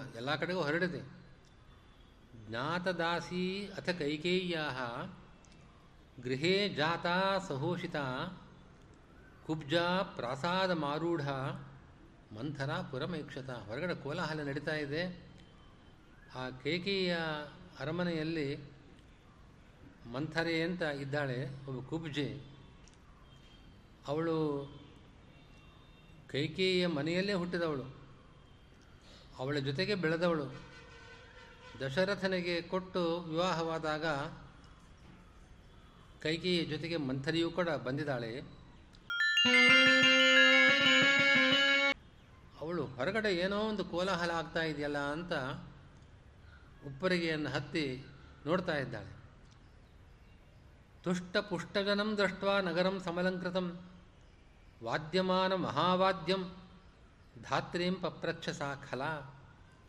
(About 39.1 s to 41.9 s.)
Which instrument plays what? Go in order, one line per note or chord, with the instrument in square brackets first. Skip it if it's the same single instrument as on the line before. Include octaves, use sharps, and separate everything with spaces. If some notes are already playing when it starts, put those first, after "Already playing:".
Already playing: [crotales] F6
A6
F7
[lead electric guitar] B3
[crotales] C7
[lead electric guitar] C4 [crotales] F6
[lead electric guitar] C4 [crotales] A6
[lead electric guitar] C4 [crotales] F7
[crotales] F#7
G#6
C#7
[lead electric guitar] C#4 [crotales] G#6
[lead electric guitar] C#4
[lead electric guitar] C4 [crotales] F#7
[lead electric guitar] C#4 [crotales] G#6
[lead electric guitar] C#4 [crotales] C#7
[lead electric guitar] C4 [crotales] G#6
[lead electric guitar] C#4 [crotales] F#7
[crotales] G#6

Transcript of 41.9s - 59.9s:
ಅವಳು, ಹೊರಗಡೆ ಏನೋ ಒಂದು ಕೋಲಾಹಲ ಆಗ್ತಾ ಇದೆಯಲ್ಲ ಅಂತ ಉಪ್ಪರಿಗೆಯನ್ನು ಹತ್ತಿ ನೋಡ್ತಾ ಇದ್ದಾಳೆ. ತುಷ್ಟ ಪುಷ್ಟಜನಂ ದೃಷ್ಟ ನಗರಂ ಸಮಲಂಕೃತಂ, ವಾದ್ಯಮಾನ ಮಹಾವಾದ್ಯಂ, ಧಾತ್ರೀಂ ಪಪ್ರಚ್ಛ ಸಾ ಖಲ